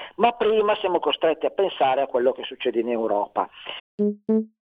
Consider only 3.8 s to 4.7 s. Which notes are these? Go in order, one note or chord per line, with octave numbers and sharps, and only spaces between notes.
G#3
A3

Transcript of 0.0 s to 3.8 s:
ma prima siamo costretti a pensare a quello che succede in Europa.